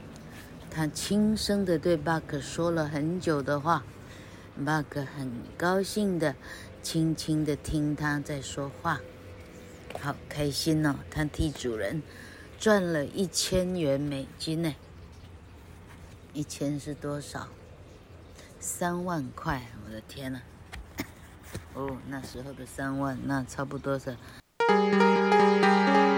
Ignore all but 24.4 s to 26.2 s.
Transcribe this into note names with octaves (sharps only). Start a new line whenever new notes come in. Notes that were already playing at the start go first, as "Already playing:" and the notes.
A#4
G3 G#4
G3
A#4
G3
G#4
G3
G3 G4
C#4
G#4